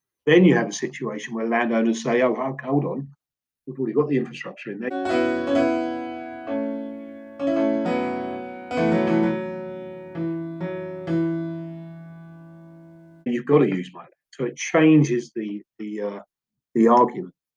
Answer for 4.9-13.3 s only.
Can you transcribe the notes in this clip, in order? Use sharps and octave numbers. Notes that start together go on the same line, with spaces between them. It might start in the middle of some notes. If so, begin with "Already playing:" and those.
Already playing: C#4 F#4
F#4
B3 E4
C#4
B3 E4
A3 C#4
C#4
E4
A3 C#4
F#3 B3
B3
E3 A3
F#3
E3 A3
F#3
E3
F#3
E3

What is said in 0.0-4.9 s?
Then you have a situation where landowners say, "Oh, hold on, we've already got the infrastructure in there.